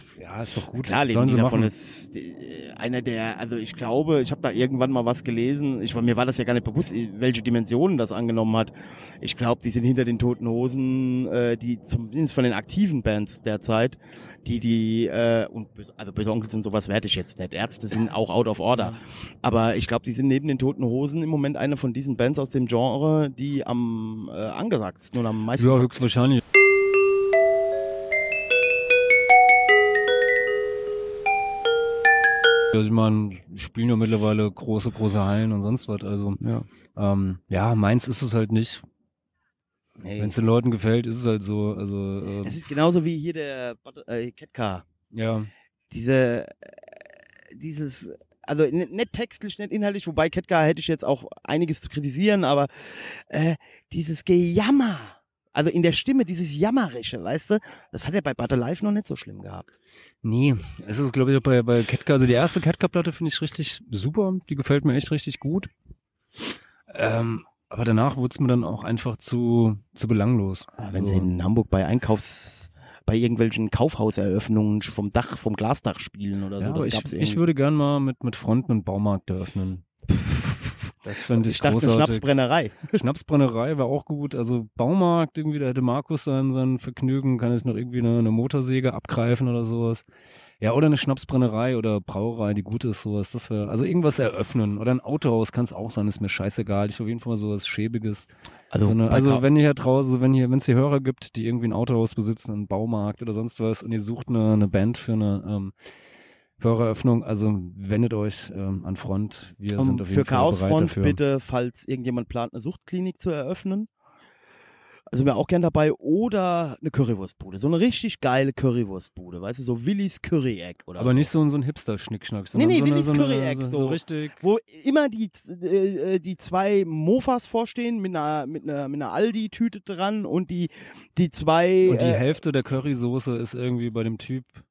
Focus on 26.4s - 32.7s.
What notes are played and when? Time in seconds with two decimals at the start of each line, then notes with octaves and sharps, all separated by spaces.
26.54 G4 C7
26.94 G4
27.33 E5
27.72 C#5
28.11 D#5 C7
28.32 E7
28.50 B4 E7
28.63 D#7
28.70 E7
28.90 B4 D#7
29.10 C#7
29.30 F#5 C#7
29.49 C#7
29.69 G#4 B6
29.95 A#6
30.08 B4
30.22 A#6
30.28 B6
30.36 A#6
30.47 G#4
30.87 G#4
31.26 G5
31.65 A#4
32.05 G5 A6
32.24 G#6
32.44 A#4 F#6